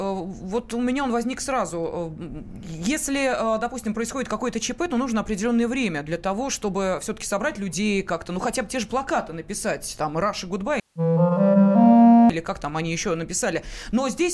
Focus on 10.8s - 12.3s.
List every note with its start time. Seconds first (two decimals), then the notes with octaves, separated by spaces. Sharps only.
10.98 E3
11.17 F3
11.30 F3
11.37 G3
11.56 G3
11.75 A#3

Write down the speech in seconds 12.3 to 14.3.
или как там они еще написали. Но здесь